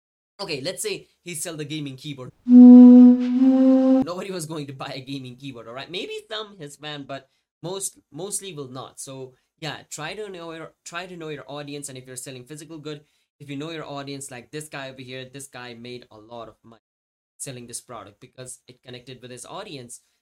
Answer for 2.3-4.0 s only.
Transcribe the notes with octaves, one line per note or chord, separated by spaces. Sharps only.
B3
C4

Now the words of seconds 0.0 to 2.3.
Okay let's say he sell the gaming keyboard.